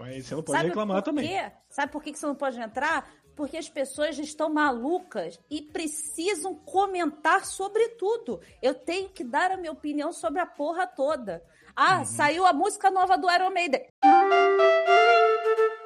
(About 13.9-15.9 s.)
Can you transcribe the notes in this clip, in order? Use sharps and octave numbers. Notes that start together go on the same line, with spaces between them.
D4 G5
F4
G4
F5
E5
G4 F5
A4
A#4
A4
A4
A4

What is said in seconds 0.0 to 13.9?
Mas você não pode reclamar por também. quê? Sabe por que você não pode entrar? Porque as pessoas estão malucas e precisam comentar sobre tudo. Eu tenho que dar a minha opinião sobre a porra toda. Ah, saiu a música nova do Iron Maiden.